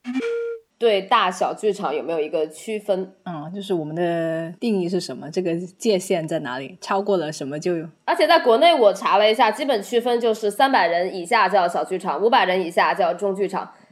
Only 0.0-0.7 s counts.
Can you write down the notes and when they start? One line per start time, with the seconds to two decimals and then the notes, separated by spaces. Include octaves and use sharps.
0.05 B3
0.13 C4
0.21 A#4